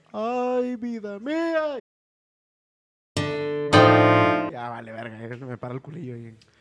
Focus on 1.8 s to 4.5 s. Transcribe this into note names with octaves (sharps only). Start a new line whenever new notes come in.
D3
A2 F3 D4 D#4 A4 C5 D5 G5